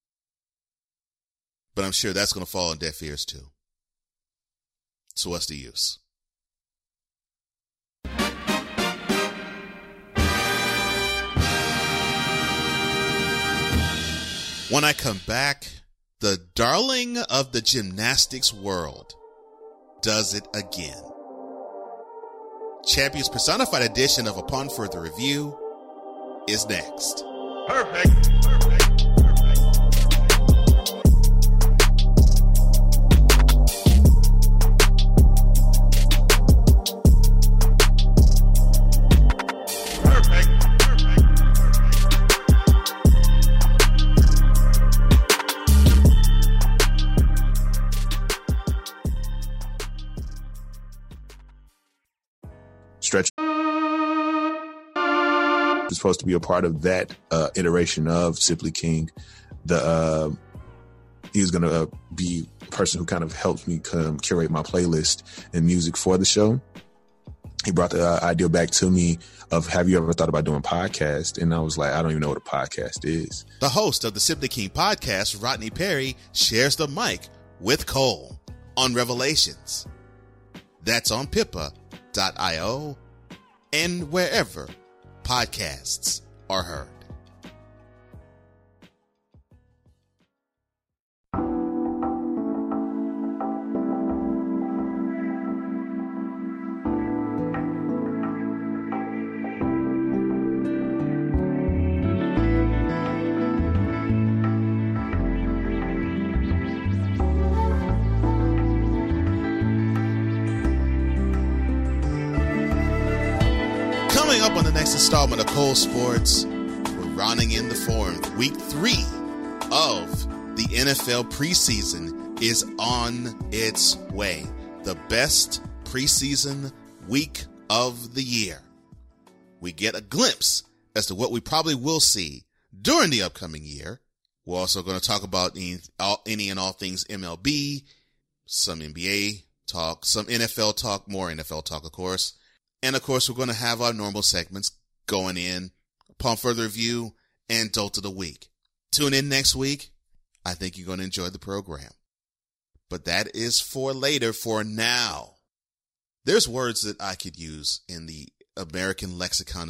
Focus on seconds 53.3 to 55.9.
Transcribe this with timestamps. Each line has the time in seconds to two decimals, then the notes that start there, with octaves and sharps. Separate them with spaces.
53.38 D#4
54.96 D4 F4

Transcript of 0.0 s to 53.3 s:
But I'm sure that's going to fall on deaf ears too. So what's the use? When I come back, the darling of the gymnastics world does it again. Champions Personified edition of Upon Further Review is next. Perfect. Stretch